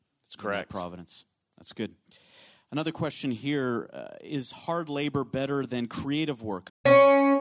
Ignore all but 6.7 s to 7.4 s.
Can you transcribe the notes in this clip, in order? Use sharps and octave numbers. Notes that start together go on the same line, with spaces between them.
C#4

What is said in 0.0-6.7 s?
That's correct. That providence. That's good. Another question here uh, is hard labor better than creative work?